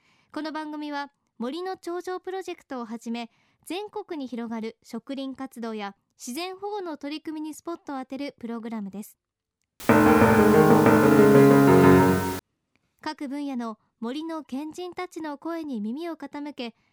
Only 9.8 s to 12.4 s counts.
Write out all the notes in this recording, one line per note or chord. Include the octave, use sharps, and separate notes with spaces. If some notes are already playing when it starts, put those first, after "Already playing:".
F1
D#2
F1
G#3
D#3
F1
F1
C#3
G#3
C#3
C#3
F#2
F#2
F#2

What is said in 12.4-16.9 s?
各分野の森の賢人たちの声に耳を傾け